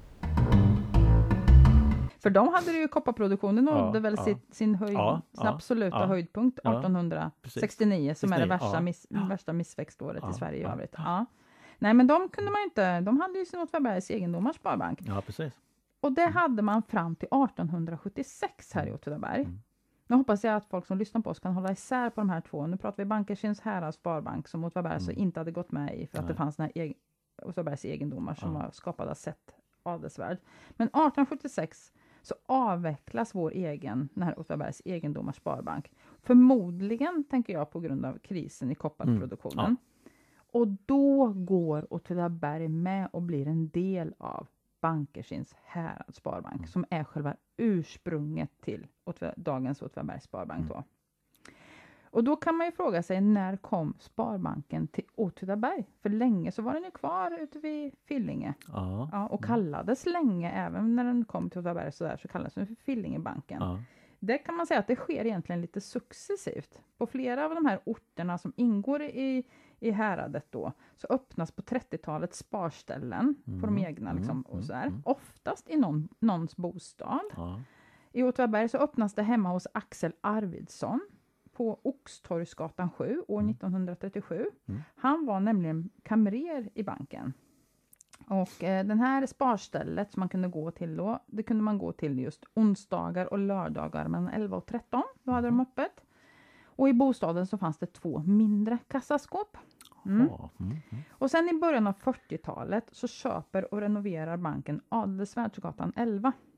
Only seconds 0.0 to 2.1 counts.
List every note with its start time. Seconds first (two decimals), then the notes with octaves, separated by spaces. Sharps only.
0.23 D#2
0.37 A#1
0.52 G2
0.76 G3
0.94 A1
1.31 F#3
1.48 C2
1.65 D2
1.91 C#3